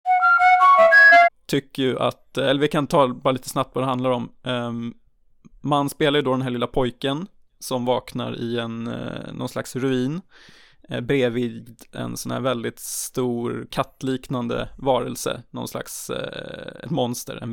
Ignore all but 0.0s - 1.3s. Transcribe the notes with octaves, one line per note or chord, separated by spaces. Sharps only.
F#5
F6
F#5
C#6
E5
G#6
F5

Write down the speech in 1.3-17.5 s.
tycker ju att, eller vi kan ta bara lite snabbt vad det handlar om. Um, man spelar ju då den här lilla pojken som vaknar i en, eh, någon slags ruin eh, bredvid en sån här väldigt stor kattliknande varelse, någon slags eh, ett monster, en